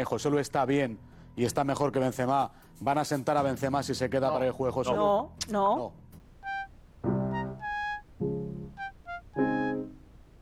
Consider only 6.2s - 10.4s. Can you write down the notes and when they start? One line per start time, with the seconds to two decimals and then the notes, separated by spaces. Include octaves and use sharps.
6.45 G5
7.04 C2 C3 G3
7.32 A#5
7.62 G#5
8.20 C#2 C#3 F3 G#3
8.79 G5
9.08 F5
9.36 C#3 G#3 C4 D#4 G#5